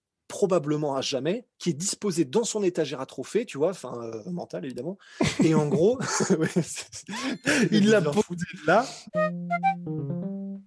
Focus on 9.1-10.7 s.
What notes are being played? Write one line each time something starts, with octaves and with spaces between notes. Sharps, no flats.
F3 D#5
F5
G5
D#3
C#3
F3
G3